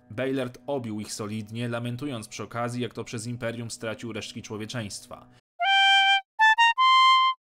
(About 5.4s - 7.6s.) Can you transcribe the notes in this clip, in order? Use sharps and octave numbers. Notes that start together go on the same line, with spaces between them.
F5
G5
A5
A#5
C6